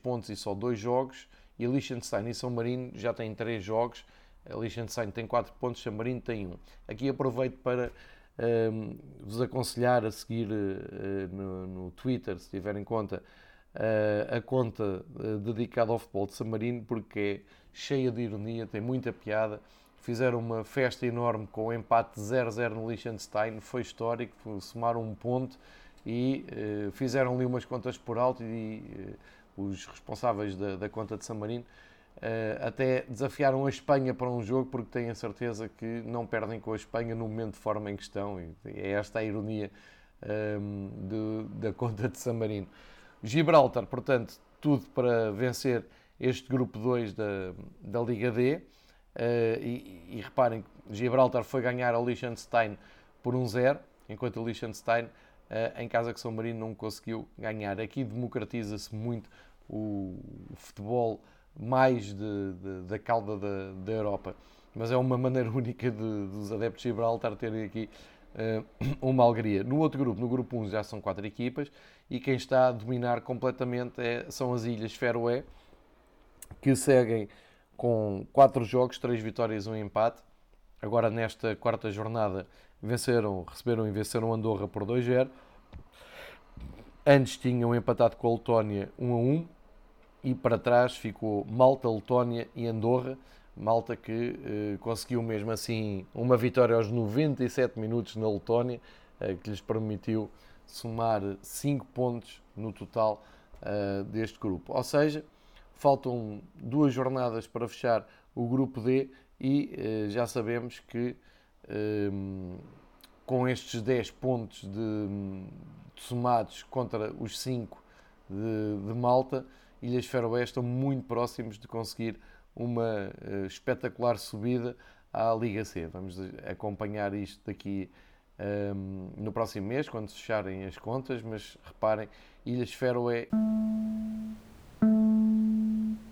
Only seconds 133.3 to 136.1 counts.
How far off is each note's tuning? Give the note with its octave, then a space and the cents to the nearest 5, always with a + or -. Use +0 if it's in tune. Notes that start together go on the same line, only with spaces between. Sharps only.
A3 -10
A3 -15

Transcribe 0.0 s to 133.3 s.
pontos e só 2 jogos, e Liechtenstein e São Marino já têm 3 jogos. A Liechtenstein tem 4 pontos, São Marino tem 1. Aqui aproveito para um, ehm, vos aconselhar a seguir uh, no, no, Twitter, se tiverem conta, uh, a conta uh, dedicada ao futebol de São Marino, porque é cheia de ironia, tem muita piada. Fizeram uma festa enorme com o empate 0-0 no Liechtenstein, foi histórico, somaram um ponto e fizeram ali umas contas por alto e os responsáveis da, da, conta de San Marino uh, até desafiaram a Espanha para um jogo porque têm a certeza que não perdem com a Espanha no momento de forma em questão e é esta a ironia um, ehm, de, da conta de San Marino. Gibraltar, portanto, tudo para vencer este grupo 2 da, da Liga D e, e reparem Gibraltar foi ganhar ao Liechtenstein por um 0 enquanto o Liechtenstein em casa que São Marino não conseguiu ganhar. Aqui democratiza-se muito o futebol mais de, de, da cauda da, da, Europa. Mas é uma maneira única de, dos adeptos de Gibraltar terem aqui uh, uma alegria. No outro grupo, no grupo 1, já são quatro equipas e quem está a dominar completamente é, são as Ilhas Feroé, que seguem com quatro jogos, três vitórias e um empate. Agora, nesta quarta jornada, venceram, receberam e venceram Andorra por 2-0. Antes tinham empatado com a Letónia 1 a 1 e para trás ficou Malta, Letónia e Andorra. Malta que eh, conseguiu mesmo assim uma vitória aos 97 minutos na Letónia, eh, que lhes permitiu somar 5 pontos no total eh, deste grupo. Ou seja, faltam duas jornadas para fechar o grupo D e eh, já sabemos que Ehm, com estes 10 pontos de, de somados contra os 5 de, de, Malta, Ilhas Feroé estão muito próximos de conseguir uma uh, espetacular subida à Liga C. Vamos acompanhar isto daqui um, ehm, no próximo mês, quando se fecharem as contas, mas reparem, Ilhas Feroé